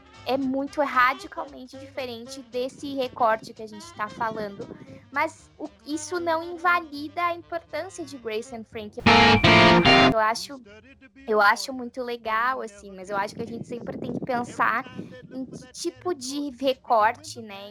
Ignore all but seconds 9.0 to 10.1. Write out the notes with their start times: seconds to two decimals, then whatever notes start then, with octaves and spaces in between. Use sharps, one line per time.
9.07 G#2 A#3 A4 G#5
9.44 F3 A3 A#3 E4
9.86 C3 D#3 F5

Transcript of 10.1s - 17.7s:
Eu acho, eu acho muito legal, assim, mas eu acho que a gente sempre tem que pensar em que tipo de recorte, né?